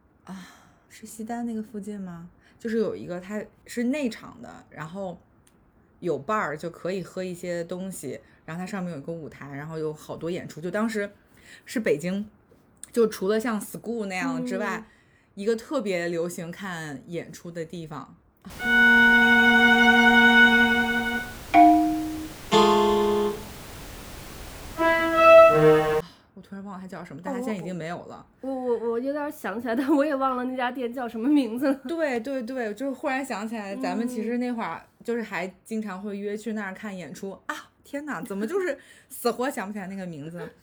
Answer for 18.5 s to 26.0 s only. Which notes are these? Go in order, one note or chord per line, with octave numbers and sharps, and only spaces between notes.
A#3 F#5
D#4 F5 G5
G#3 A3 F4 G#4
E4
E5
D#3